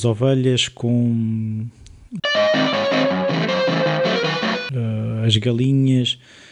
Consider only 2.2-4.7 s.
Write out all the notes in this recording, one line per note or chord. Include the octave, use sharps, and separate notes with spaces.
D5
G#2 D#5
D#3 G#3 C4 D#4 D5
G#2 C#5
D#3 G#3 C4 D#4
F#2
C#3 E3 A3
F#2 C5
C#3 E3 A3
D#3
F#3 A3
A#4
D#3 B4
F#3 A3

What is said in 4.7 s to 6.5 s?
as galinhas,